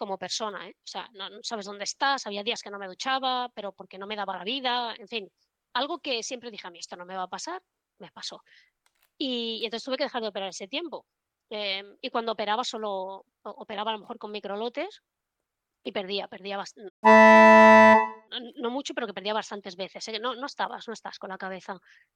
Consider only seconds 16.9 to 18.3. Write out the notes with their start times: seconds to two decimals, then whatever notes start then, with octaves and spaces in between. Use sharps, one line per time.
17.06 A3 A5 B5